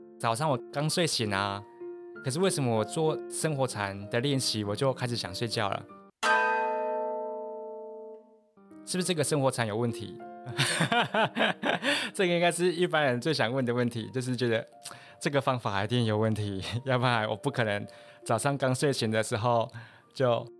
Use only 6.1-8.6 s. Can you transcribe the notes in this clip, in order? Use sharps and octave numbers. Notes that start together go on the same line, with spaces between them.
A3 B3 D#5 G6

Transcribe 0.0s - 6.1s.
早上我刚睡醒啊，可是为什么我做生活禅的练习，我就开始想睡觉了？